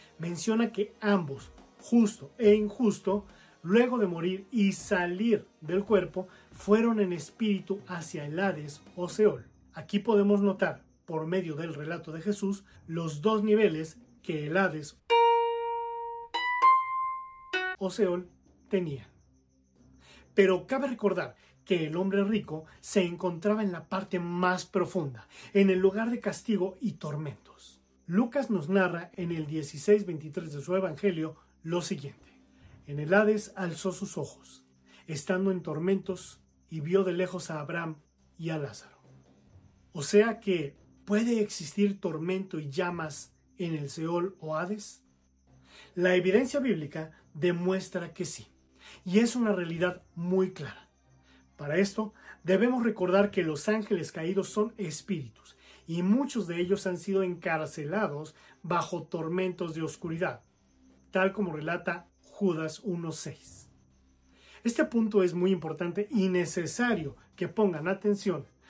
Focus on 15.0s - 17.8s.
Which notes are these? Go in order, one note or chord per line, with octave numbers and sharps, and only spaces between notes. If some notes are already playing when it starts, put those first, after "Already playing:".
A#4
B5
C6
F#4